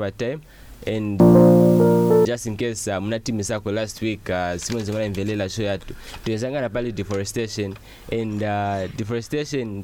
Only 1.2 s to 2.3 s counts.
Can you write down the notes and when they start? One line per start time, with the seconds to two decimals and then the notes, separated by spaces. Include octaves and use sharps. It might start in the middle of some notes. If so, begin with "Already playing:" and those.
Already playing: A#2 F3 A#3 D4
1.35 C5
1.80 A#4
2.10 A4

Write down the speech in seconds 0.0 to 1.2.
our time and